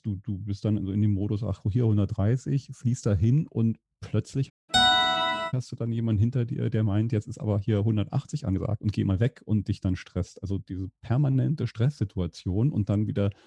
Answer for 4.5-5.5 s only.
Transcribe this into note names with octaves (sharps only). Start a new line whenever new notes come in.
E5 F#5 B5